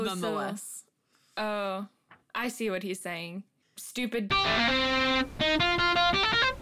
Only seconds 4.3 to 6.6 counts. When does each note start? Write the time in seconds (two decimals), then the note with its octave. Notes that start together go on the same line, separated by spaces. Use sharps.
4.32 G4
4.46 A3
4.58 A#3
4.68 C4
5.41 D#4
5.60 F4
5.79 F4
5.96 F4
6.14 G4
6.23 A4
6.33 A#4
6.42 C5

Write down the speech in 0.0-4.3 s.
so- nonetheless. Oh, I see what he's saying. Stupid